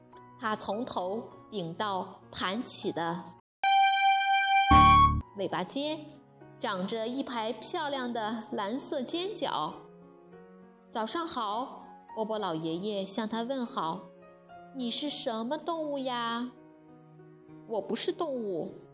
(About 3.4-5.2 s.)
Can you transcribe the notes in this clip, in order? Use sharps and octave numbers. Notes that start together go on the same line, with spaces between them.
G5
D1 D4 C#6